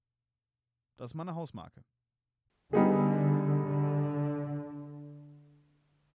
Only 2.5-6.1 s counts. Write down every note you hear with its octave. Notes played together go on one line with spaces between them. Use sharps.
D3 G3 B3 D#4 G#4
D3